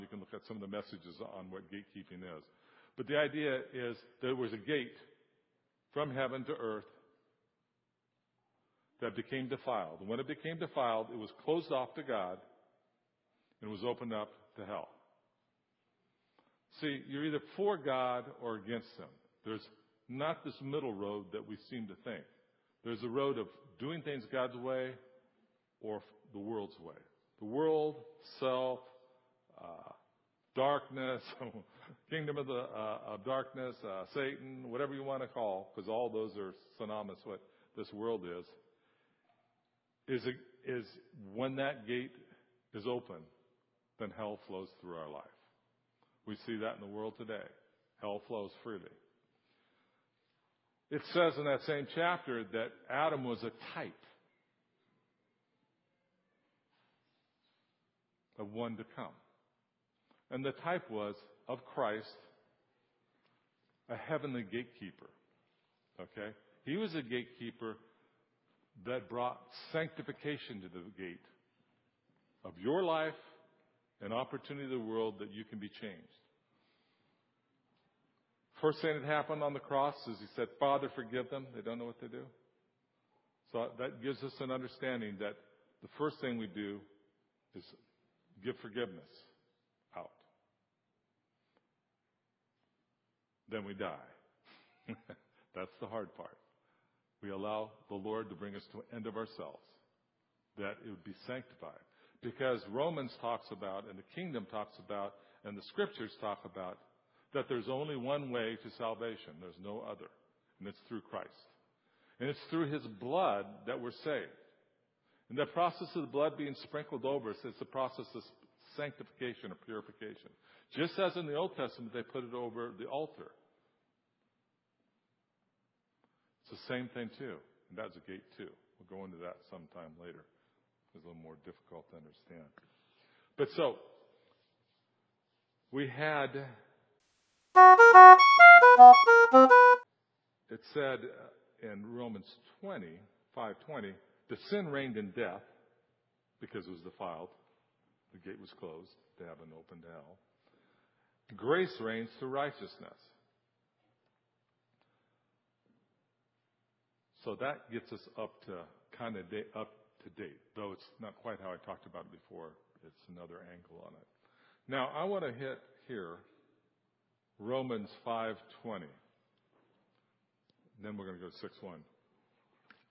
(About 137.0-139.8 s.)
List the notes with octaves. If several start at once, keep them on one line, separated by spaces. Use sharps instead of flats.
F#4
A#4
F#4
C#6
F5
B4
B3
C#6
A#4
C4
B4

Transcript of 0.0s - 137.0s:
You can look at some of the messages on what gatekeeping is. But the idea is there was a gate from heaven to earth that became defiled. And when it became defiled, it was closed off to God and was opened up to hell. See, you're either for God or against Him. There's not this middle road that we seem to think. There's a road of doing things God's way or the world's way. The world, self, uh, darkness, kingdom of the uh, of darkness, uh, Satan, whatever you want to call, because all those are synonymous. What this world is is a, is when that gate is open, then hell flows through our life. We see that in the world today. Hell flows freely. It says in that same chapter that Adam was a type of one to come. And the type was of Christ, a heavenly gatekeeper. Okay? He was a gatekeeper that brought sanctification to the gate of your life and opportunity to the world that you can be changed. First thing that happened on the cross is he said, Father, forgive them. They don't know what they do. So that gives us an understanding that the first thing we do is give forgiveness out. Then we die. That's the hard part. We allow the Lord to bring us to an end of ourselves, that it would be sanctified. Because Romans talks about, and the kingdom talks about, and the scriptures talk about, that there's only one way to salvation. There's no other. And it's through Christ. And it's through His blood that we're saved. And the process of the blood being sprinkled over us, is the process of sanctification or purification. Just as in the Old Testament, they put it over the altar. It's the same thing too. And that's a gate too. We'll go into that sometime later. It's a little more difficult to understand. But so, we had,